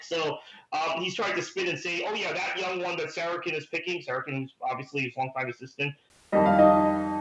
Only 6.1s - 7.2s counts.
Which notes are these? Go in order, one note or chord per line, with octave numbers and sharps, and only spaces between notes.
F2 D#3 G3 D#5
F5
D#4 D#5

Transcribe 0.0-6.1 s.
So um, he's trying to spin and say, oh, yeah, that young one that Sarachan is picking, who's obviously his longtime assistant,